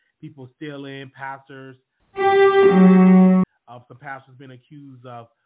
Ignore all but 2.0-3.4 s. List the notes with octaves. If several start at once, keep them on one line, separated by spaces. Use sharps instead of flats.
G4
F#3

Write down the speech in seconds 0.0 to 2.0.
people stealing pastors.